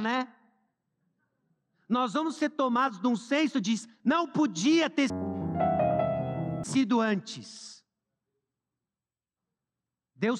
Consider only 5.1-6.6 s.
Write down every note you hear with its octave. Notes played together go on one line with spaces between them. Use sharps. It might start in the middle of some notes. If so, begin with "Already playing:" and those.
Already playing: F#2
G3
E2
F5
G3 E5 F#5
C3 D#5 F5
D#5
D#3 E5
C3
E2